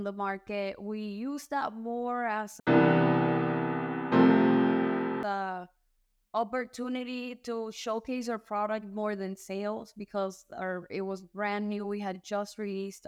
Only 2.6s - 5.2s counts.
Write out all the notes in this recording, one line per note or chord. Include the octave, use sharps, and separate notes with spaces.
C2 C3 E3 B3 D4
C2 C3 F3 A3 C4